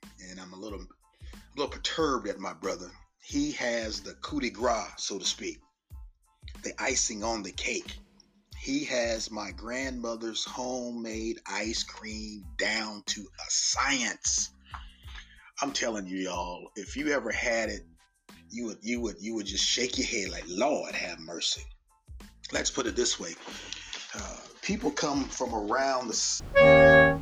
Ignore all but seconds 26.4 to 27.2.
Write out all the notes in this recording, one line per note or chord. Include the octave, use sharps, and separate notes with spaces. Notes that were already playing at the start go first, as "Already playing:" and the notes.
D#2 D#3 A#3 C#4 C#5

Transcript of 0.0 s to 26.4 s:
and I'm a little a little perturbed at my brother, he has the coup de grace, so to speak, the icing on the cake. He has my grandmother's homemade ice cream down to a science. I'm telling you, y'all, if you ever had it, you would you would you would just shake your head like, Lord have mercy. Let's put it this way: uh, people come from around the,